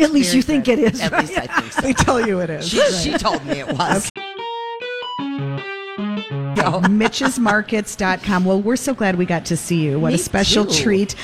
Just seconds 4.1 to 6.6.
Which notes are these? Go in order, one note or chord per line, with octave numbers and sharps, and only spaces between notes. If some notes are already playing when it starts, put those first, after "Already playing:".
G4
A#4
B4
B5
C#4
C#3
G4
G#3
A4
C#3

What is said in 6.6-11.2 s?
Okay, So. mitchesmarkets.com. Well, we're so glad we got to see you. What Me a special too. treat.